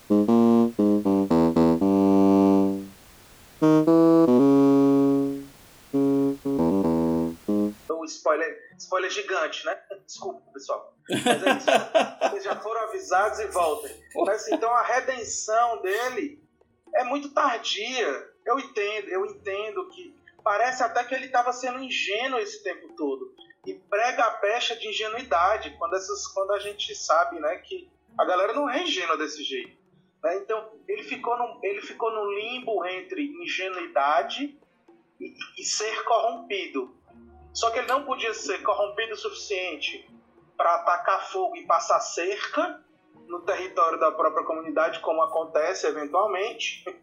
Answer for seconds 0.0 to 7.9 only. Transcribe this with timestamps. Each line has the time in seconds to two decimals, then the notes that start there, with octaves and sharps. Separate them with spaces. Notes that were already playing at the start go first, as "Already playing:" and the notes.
0.10 G#2
0.28 A#2
0.79 G#2
1.05 G2
1.30 E2
1.56 E2
1.81 G2
3.62 D#3
3.87 E3
4.27 B2
4.39 C#3
5.94 C#3
6.45 C#3
6.58 E2
6.71 G2
6.83 E2
7.48 G#2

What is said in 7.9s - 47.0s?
O spoiler, spoiler gigante, né? Desculpa, pessoal. Mas é isso. Vocês já foram avisados e voltem. Mas assim, então a redenção dele é muito tardia. Eu entendo, eu entendo que parece até que ele estava sendo ingênuo esse tempo todo e prega a pecha de ingenuidade quando essas, quando a gente sabe, né, que a galera não é ingênua desse jeito. né? Então ele ficou no, ele ficou no limbo entre ingenuidade e, e ser corrompido. Só que ele não podia ser corrompido o suficiente para atacar fogo e passar cerca no território da própria comunidade, como acontece eventualmente,